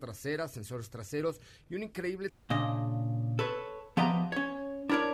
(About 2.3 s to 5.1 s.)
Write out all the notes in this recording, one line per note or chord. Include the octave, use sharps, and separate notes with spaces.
A#2 C#3 D4 D#5
A4 B4 C#5
F3 B3 G4 D#5 E5 A#5
C#4 C#5
D4 E4 A#4 C#5 D5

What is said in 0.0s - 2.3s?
trasera, sensores traseros y un increíble